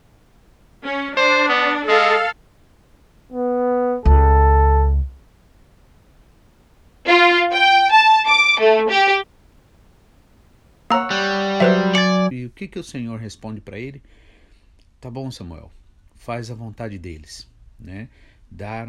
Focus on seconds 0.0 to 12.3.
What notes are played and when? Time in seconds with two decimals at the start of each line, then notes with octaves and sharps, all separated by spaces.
0.86 C#4
1.17 D4 C5
1.49 B3
1.88 G#3 A4 F5
3.32 B3
4.05 C#2 A4
7.07 F4
7.54 G5
7.92 A5
8.27 D6
8.60 A3
8.90 G4
10.90 A#3 C#5 F#5 A#5 E6
11.10 G3 F#6
11.60 F#3 B4 C5 E5 C6
11.95 D5 G#5 A6 C#7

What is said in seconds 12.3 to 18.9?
e o que, que o Senhor responde para ele? Tá bom Samuel, faz a vontade deles, né? Dar